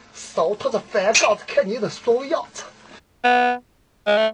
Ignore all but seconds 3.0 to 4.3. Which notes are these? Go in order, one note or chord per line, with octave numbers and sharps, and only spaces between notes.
B3
G#3
A3